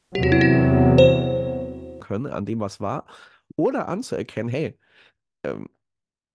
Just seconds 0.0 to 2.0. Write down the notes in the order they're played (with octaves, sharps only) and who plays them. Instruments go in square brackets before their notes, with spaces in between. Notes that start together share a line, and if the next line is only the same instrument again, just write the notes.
[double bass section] E2 C3 F#3 [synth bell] G4
[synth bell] F#4
E4
F#4
C5